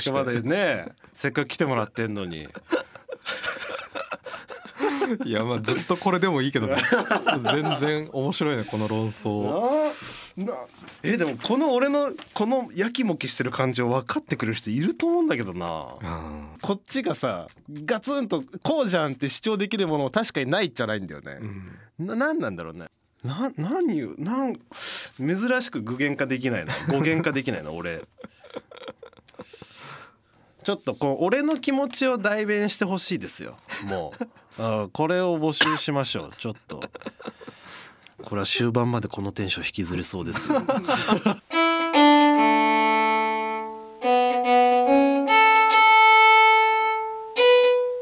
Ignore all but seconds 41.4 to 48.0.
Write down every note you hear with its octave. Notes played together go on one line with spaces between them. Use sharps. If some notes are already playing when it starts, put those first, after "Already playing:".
E4
D4
A3
B3
B3
C#4
A4
A4
B4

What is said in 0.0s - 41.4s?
しかまだねせっかく来てもらってんのに。いやまあずっとこれでもいいけどね。全然面白いねこの論争。ななえでもこの俺のこのやきもきしてる感じを分かってくれる人いると思うんだけどな、うん。こっちがさガツンとこうじゃんって主張できるものも確かにないじゃないんだよね、ななんなんだろうねな何をなん珍しく具現化できないな。語源化できないな俺。ちょっとこう俺の気持ちを代弁してほしいですよ。もう。あーこれを募集しましょう。ちょっと。これは終盤までこのテンション引きずりそうですよ。